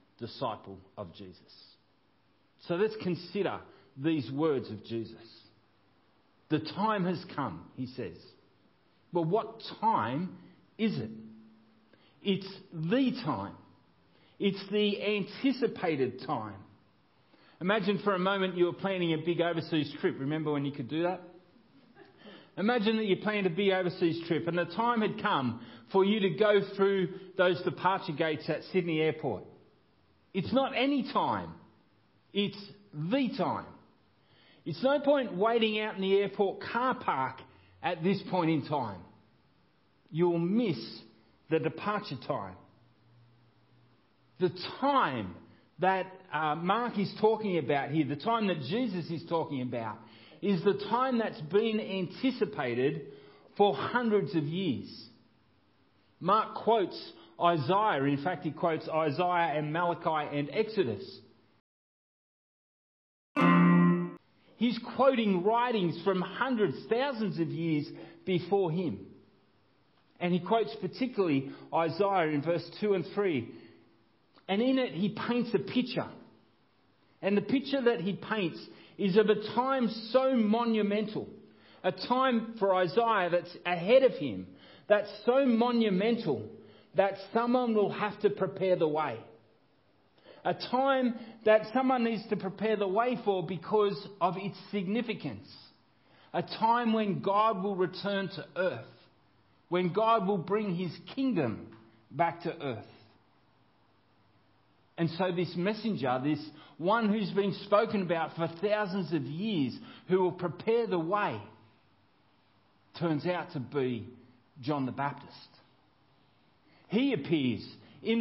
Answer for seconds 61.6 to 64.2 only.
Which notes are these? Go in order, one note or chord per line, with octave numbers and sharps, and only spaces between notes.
F3 C4 D4